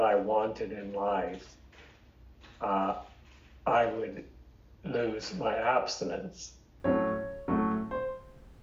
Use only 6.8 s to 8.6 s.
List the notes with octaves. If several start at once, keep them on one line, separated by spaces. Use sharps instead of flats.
A2 F#3 A3 C#4 C#5
A2 F#3 A3 C#4
C5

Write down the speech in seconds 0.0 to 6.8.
I wanted in life, uh, I would lose my abstinence.